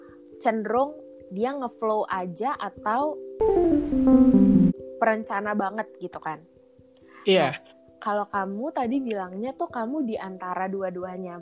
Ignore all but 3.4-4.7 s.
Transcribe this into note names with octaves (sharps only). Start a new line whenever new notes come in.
A4
G4
F4
E4
D4
C4
C4
B3
G3
F3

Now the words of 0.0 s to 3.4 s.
cenderung dia ngeflow aja atau